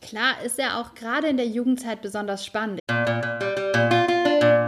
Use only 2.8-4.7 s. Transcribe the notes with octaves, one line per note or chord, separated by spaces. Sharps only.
A#2
A#2
A#2
G3
G3
A#2
F4
F4
D4
A#2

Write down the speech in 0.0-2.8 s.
Klar ist ja auch gerade in der Jugendzeit besonders spannend.